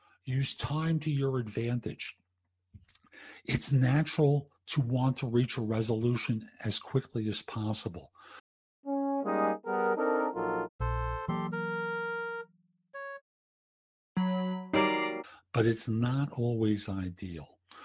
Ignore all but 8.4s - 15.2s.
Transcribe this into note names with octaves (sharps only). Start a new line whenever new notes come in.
C#4
G3 G#3 A#3 C#4 D#4 G#4
G3 B3 G#4 A#4
C4 D4 D#4 A4 A#4
A#1 F#3 D#4 F4 A4 A#4
A#1 A4 C5
E3 F#3 A#3 G4 A4 C6
A#4
C#5
F#3 B5
F#3 G3 A#3 D#4 D5 A#5 C7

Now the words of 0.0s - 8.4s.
use time to your advantage. It's natural to want to reach a resolution as quickly as possible,